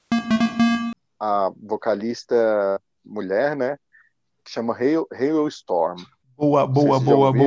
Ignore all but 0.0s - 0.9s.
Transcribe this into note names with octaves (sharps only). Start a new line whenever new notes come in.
A#3
A3
A#3
A#3